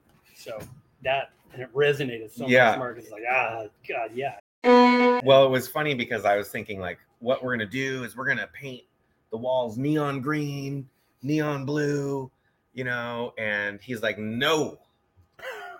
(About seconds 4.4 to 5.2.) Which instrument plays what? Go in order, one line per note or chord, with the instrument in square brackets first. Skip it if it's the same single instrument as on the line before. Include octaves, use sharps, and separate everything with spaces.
[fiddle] B3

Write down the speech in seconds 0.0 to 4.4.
So that and it resonated so Yeah. much. Mark is like, ah, God, yeah.